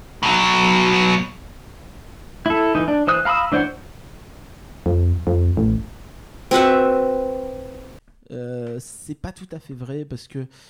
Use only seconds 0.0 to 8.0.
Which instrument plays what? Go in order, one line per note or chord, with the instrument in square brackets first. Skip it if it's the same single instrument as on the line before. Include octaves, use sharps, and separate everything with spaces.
[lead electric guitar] B2 F#3
[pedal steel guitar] E4 A4
E3 D#4
D4
E3 C5 D#6 F#6
F5 A#5 B5 D#6 E6
E3 D4 C5 C#5 F#5
[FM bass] F2
F2
A1
[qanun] C4 F#4 B4 E5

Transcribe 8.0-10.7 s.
Euh, c'est pas tout à fait vrai parce que